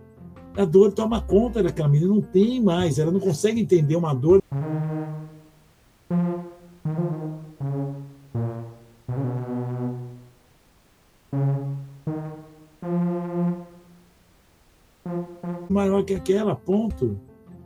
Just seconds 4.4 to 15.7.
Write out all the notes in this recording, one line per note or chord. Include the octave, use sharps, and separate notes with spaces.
C#3
D#3
F3
D#3
F3
D#3
C#3
A#2
B2
C#3
B2
C#3
D#3
F3
F3
F3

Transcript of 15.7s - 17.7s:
maior que aquela, ponto.